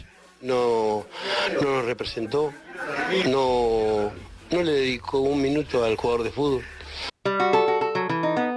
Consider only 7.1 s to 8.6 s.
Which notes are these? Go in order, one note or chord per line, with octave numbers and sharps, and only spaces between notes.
G3
F#4
A4
F#4
A4
F#3
E3
D#4
B3